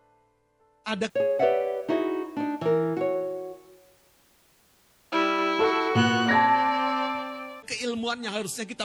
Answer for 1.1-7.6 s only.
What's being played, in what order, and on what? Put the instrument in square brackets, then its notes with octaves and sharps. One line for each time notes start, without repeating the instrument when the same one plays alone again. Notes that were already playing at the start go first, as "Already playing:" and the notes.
[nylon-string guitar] G#4 C#5
G4 B4 C#5 D5 E5 F#5
D#4 E4 F#4 G#4 D#5
D4 D#4
E3 A#4
F#4 C#5
[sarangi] G3 [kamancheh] E4
[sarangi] F#4 [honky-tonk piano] A4
[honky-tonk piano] A#2 [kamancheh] B3 F#6
[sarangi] C4 [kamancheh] D5 [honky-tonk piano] A5 G#6 A#6